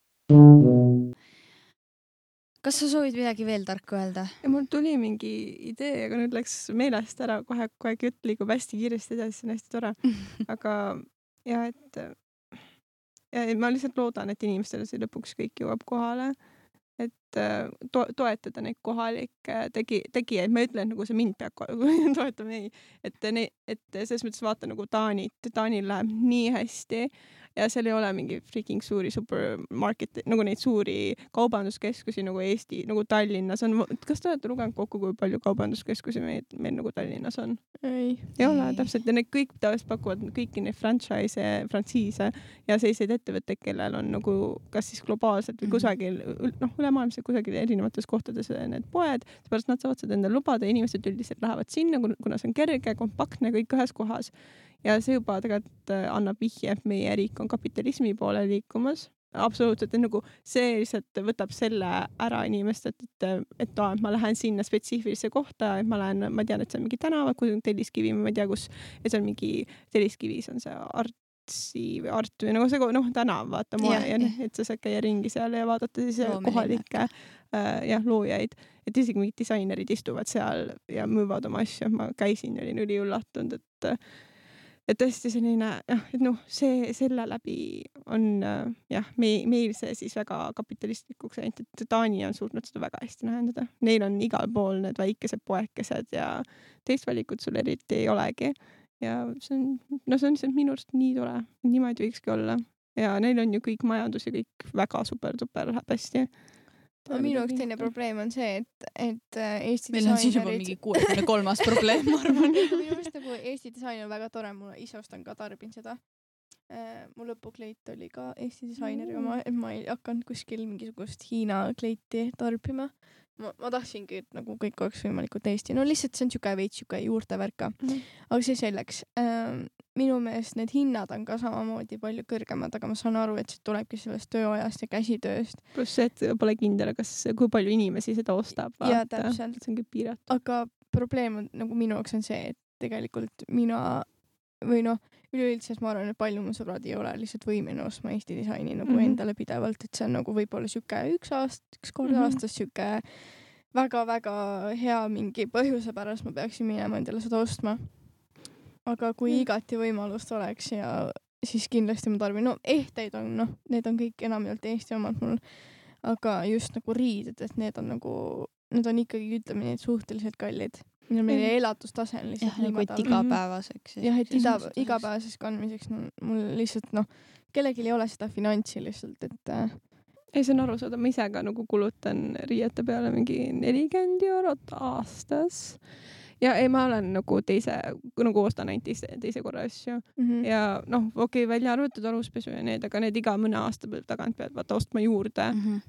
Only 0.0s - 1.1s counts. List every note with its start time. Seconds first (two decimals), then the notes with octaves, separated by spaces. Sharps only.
0.30 D3
0.61 B2